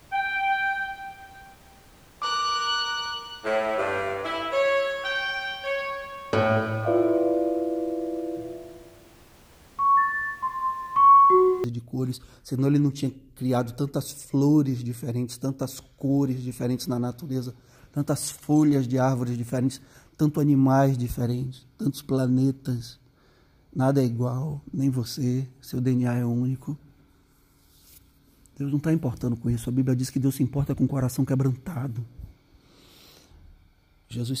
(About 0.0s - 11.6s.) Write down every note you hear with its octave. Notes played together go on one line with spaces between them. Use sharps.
G5
A#4 D6 F#6
A2
G2
E4
C#5
G5
C#5
A2
E4 F4 B4 D5 E5 F5
C#6
A6
C6
C#6
F#4